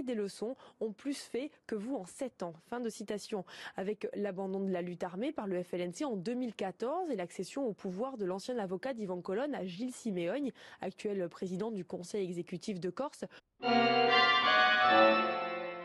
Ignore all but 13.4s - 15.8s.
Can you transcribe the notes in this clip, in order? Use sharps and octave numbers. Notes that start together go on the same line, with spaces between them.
C3 A#3 B3 F#5 F6
C6 D6 F6 G6 A6 B6
D#5 F#5 C#6 D6 F#6 G#6
A2 F#4 E6 A6
F3